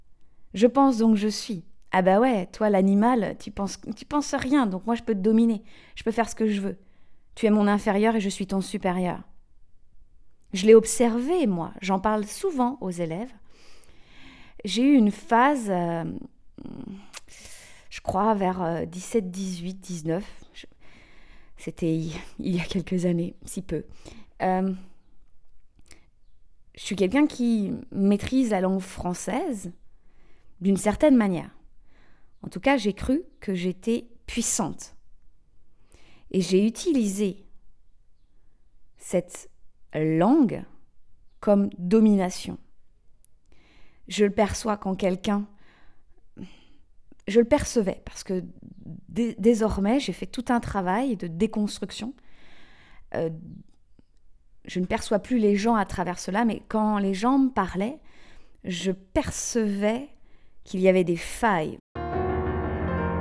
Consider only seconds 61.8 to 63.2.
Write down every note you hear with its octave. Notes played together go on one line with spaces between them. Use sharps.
D#2 F4
F1 F#4
D#2
D#2
F1
F2
C5
A#4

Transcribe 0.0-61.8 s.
je pense donc je suis. Ah bah ouais, toi l'animal, tu penses, tu penses rien, donc moi je peux te dominer, je peux faire ce que je veux. Tu es mon inférieur et je suis ton supérieur. Je l'ai observé, moi, j'en parle souvent aux élèves. J'ai eu une phase, euh, je crois, vers 17, 18, 19. C'était il y a quelques années, si peu. Euh, je suis quelqu'un qui maîtrise la langue française d'une certaine manière. En tout cas, j'ai cru que j'étais puissante. Et j'ai utilisé cette langue comme domination. Je le perçois quand quelqu'un... Je le percevais parce que désormais j'ai fait tout un travail de déconstruction. Euh, je ne perçois plus les gens à travers cela, mais quand les gens me parlaient, je percevais qu'il y avait des failles,